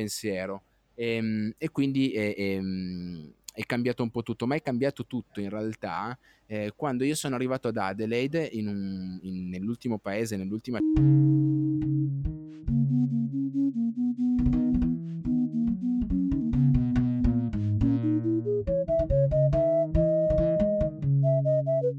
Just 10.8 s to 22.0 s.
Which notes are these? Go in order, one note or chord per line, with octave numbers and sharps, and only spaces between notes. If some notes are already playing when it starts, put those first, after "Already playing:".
Already playing: D#4
C#3
C#3
D#3
C#3 A#3
B3
A#3
C#4
C#4
A#3
B3
B3
D#3
C#3
D#3
F#3
E3
D#3 B3
A#3
F#3
B3
G#3
F#3 C#4
D#3
A#3
C#3 B3
B2
B2
A#2
G#2
A#2 C#4
D#4
E4
G#4
E3 C#5
D#3 E5
D#3
C#3 C#5
C#3 D#5
D#3 E5
E3 D#5
D#3
E3
G#3
D#3
C#3
E5
D#5
E5
B4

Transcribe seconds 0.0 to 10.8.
pensiero. E, ehm, e quindi e, e, è cambiato un po' tutto, ma è cambiato tutto in realtà eh, quando io sono arrivato ad Adelaide, in un, in, nell'ultimo paese, nell'ultima